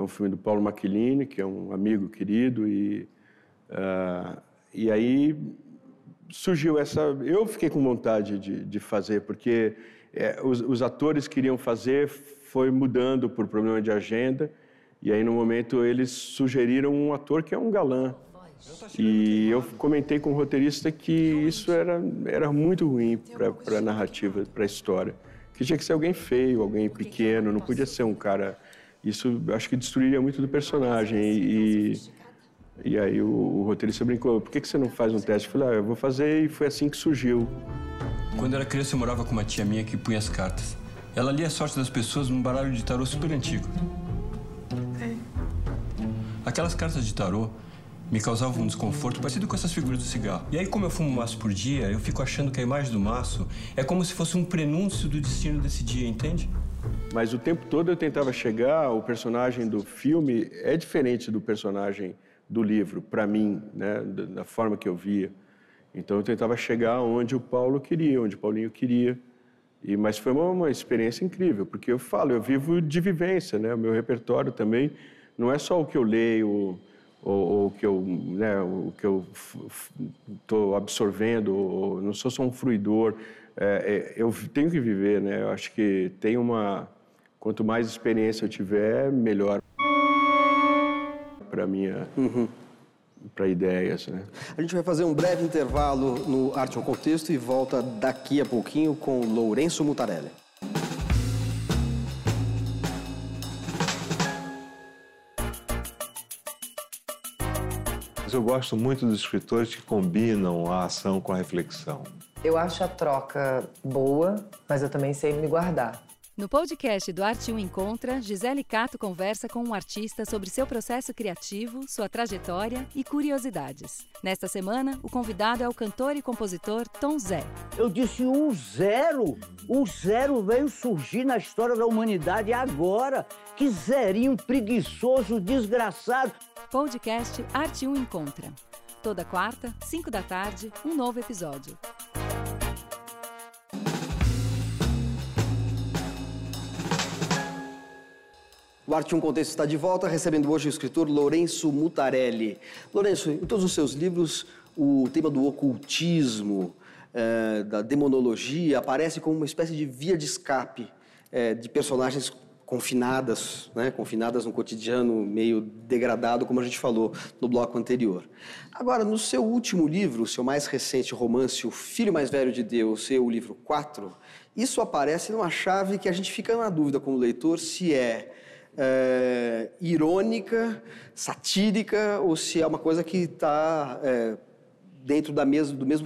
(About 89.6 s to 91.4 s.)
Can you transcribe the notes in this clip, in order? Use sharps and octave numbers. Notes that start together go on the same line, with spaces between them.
C#4 D4 C#6